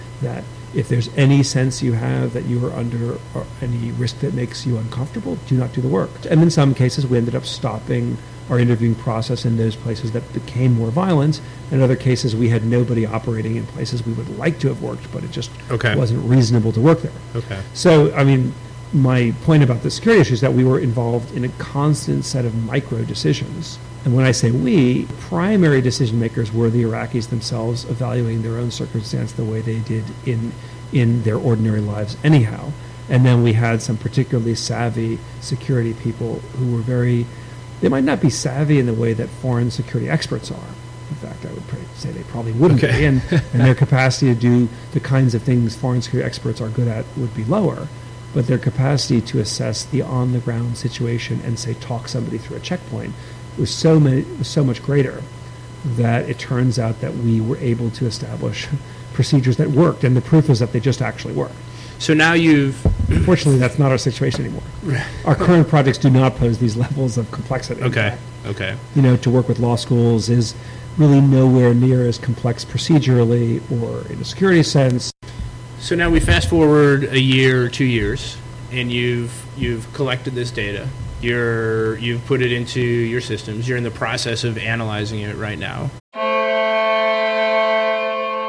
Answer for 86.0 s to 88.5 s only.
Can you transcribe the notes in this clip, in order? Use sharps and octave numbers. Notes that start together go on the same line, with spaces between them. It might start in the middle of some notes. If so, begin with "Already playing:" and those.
A3 C5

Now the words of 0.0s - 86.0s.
that if there's any sense you have that you are under or any risk that makes you uncomfortable, do not do the work. And in some cases, we ended up stopping our interviewing process in those places that became more violent. In other cases, we had nobody operating in places we would like to have worked, but it just Okay. wasn't reasonable to work there. Okay. So, I mean, my point about the security issue is that we were involved in a constant set of micro decisions. And when I say we, primary decision makers were the Iraqis themselves evaluating their own circumstance the way they did in, in their ordinary lives, anyhow. And then we had some particularly savvy security people who were very, they might not be savvy in the way that foreign security experts are. In fact, I would say they probably wouldn't Okay. be. And, and their capacity to do the kinds of things foreign security experts are good at would be lower. But their capacity to assess the on the ground situation and say talk somebody through a checkpoint was so many, was so much greater that it turns out that we were able to establish procedures that worked, and the proof is that they just actually work. So now you've Fortunately, that's not our situation anymore. Our current projects do not pose these levels of complexity. Okay. Okay. You know, to work with law schools is really nowhere near as complex procedurally or in a security sense. So now we fast forward a year or two years, and you've you've collected this data. You're you've put it into your systems. You're in the process of analyzing it right now.